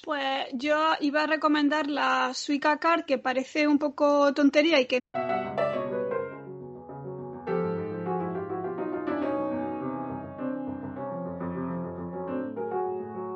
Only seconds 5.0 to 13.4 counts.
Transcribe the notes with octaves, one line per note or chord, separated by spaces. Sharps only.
B2 E5 F#5
G3 E5 F#5
C#2
C#2 D5 E5
B2 C#5 D#5
G3
B4 C#5
C#2
A#4 C5
C#2
C#3
F#3
E2
E2
C#3
F#3
E2
E2
F3 G4 A4
G#2
G#2
F3
F3 F#4 G#4
G#2 E4 F#4
G#2 F4 G4
F3 E4 F#4
B2 F4 G4
F#3 D#4 F4
E2 D#4 F4
E2 D4 E4
B2 C#4 D#4
F#3
E2
E2
C3
E3
C2
C2
C3 C4 D4
E3
C2
C2
C3 C#4
F3
F2
F2
C3
F3
F2
F2
F#3 C#4
A2 C4 D4
A2
F#3 G#4 A#4
F#3 F#4 G#4
A2
A2
F#3